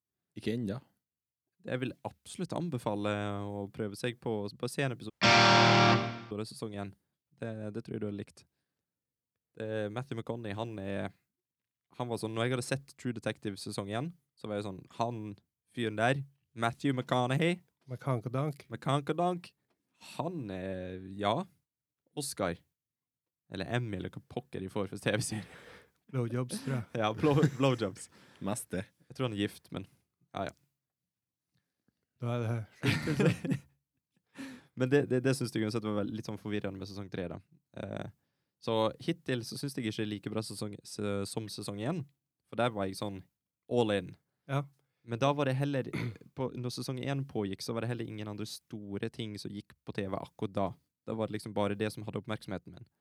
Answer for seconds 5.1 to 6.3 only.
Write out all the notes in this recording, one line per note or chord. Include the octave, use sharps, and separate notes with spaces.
A#2 G3